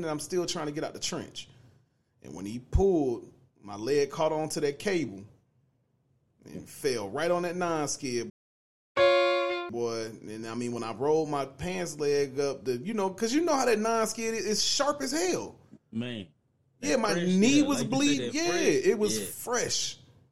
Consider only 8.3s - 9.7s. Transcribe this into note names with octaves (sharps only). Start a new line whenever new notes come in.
F4 C#5